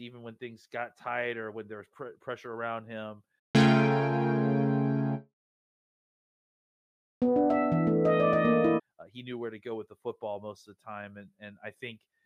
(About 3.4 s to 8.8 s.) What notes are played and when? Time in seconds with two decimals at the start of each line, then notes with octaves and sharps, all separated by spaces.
3.55 C#3 A3 F4 A#4 G5 G#5
7.22 B3
7.36 D4
7.50 E5
7.72 E3
7.87 A3
8.05 D#5
8.20 D5
8.33 D#5
8.45 A#3
8.64 E4